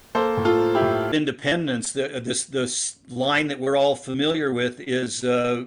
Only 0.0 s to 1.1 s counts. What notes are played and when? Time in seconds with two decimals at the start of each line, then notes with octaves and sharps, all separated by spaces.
0.15 A#3 A4 C5
0.37 A2
0.45 F4 A4
0.60 A#3
0.75 E4 G4
0.82 A2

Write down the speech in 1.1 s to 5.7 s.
Independence, the, uh, this this line that we're all familiar with is, uh,